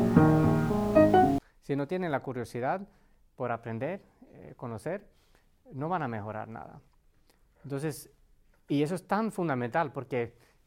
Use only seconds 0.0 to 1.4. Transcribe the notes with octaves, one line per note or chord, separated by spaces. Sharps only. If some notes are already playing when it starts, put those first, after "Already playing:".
Already playing: A#1 F#3
D#3
A#1
G#3
G#1 D#4 D#5
F#4 F#5
C#3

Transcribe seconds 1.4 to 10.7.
Si no tienen la curiosidad por aprender, conocer, no van a mejorar nada. Entonces, y eso es tan fundamental porque